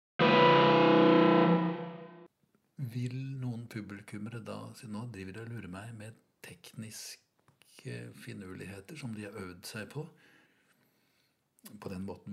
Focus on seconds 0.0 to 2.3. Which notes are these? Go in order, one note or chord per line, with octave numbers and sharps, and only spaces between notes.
F3 B4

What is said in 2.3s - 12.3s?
Vil noen publikummere da si nå driver de og lurer meg med tekniske finurligheter som de har øvd seg på. På den måten.